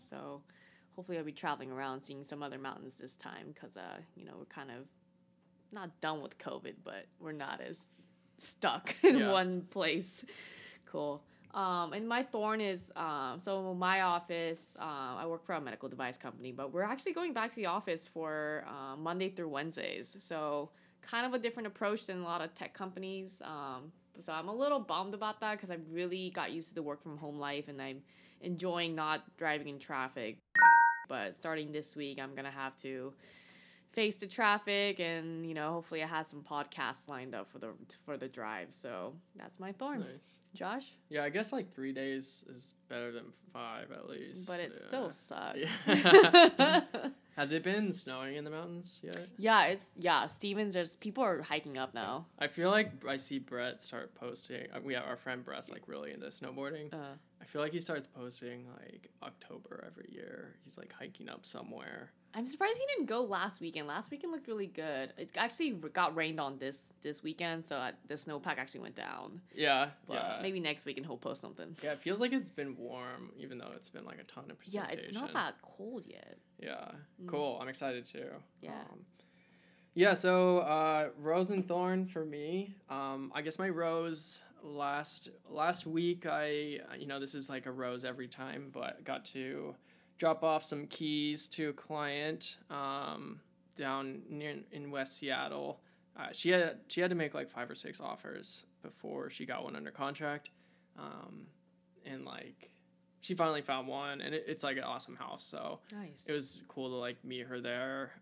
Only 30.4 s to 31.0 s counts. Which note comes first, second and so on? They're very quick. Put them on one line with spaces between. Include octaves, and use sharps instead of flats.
A#6 F#6 A#5 G6